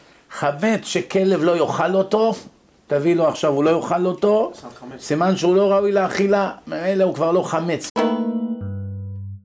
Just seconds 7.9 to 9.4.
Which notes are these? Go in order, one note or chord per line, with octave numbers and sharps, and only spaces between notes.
D#3 A3 A#3 E4 B4
G2